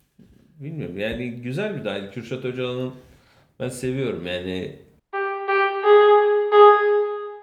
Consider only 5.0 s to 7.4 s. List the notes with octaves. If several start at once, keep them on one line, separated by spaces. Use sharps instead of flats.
G4
G4
G#4
G#4